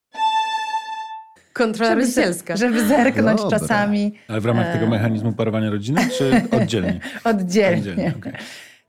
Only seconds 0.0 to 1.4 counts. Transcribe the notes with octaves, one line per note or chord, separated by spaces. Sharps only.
A5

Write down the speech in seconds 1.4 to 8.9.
Kontrola rodzicielska. Żeby zerknąć Dobra. czasami Ale w ramach tego mechanizmu parowania rodziny, czy oddzielnie? oddzielnie. Oddzielnie, okej.